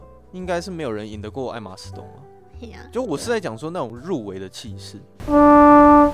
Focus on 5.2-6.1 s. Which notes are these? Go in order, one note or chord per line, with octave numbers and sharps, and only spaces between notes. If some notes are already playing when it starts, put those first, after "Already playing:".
D4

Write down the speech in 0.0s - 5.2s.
应该是没有人赢得过艾玛史东啊。就我是在讲说那种入围的气势，